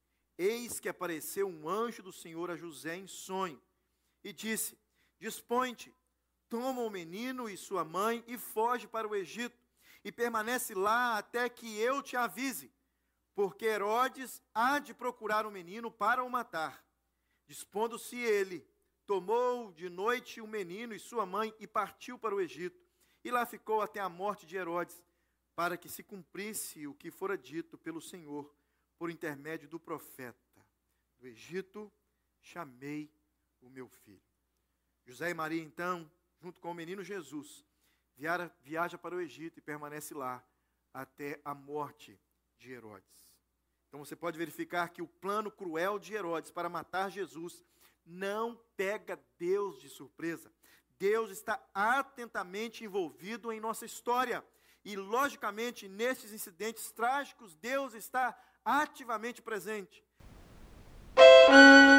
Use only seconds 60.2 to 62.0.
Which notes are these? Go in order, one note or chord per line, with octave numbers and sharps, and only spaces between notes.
C5 E5
C#4 F#6